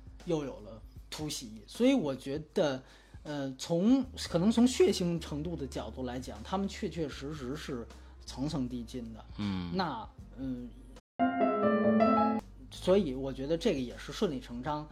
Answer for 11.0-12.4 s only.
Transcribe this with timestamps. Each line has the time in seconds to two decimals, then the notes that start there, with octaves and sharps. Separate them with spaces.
11.19 C4 F5
11.40 G#3 E5
11.62 A2 D5
11.84 A2 D5
12.00 C4 E5
12.17 G#5